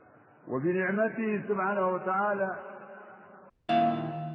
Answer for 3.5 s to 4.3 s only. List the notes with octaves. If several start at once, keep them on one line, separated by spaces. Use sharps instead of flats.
D#2 A#2 E4 F5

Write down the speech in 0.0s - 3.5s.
وبنعمته سبحانه وتعالى